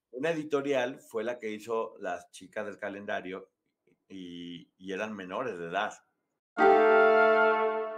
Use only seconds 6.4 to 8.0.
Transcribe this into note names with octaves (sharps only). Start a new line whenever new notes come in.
A3 D#4 G4 A4 F5